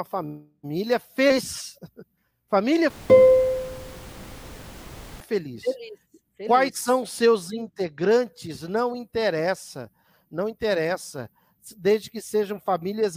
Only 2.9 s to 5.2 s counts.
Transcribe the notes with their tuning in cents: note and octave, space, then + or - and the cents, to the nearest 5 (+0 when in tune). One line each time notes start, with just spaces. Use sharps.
C5 -20